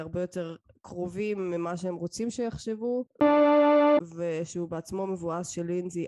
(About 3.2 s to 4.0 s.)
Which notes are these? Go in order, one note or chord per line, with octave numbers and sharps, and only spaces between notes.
D4